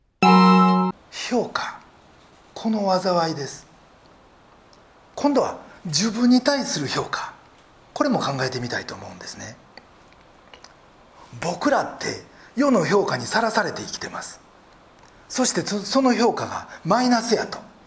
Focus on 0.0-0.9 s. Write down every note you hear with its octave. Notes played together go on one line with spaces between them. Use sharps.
F#3 A#4 F#5 G#5 B5 C6 E6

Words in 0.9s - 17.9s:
評価。この災いです。今度は自分に対する評価。これも考えてみたいと思うんですね。僕らって世の評価にさらされて生きてます。そしてその評価がマイナスやと。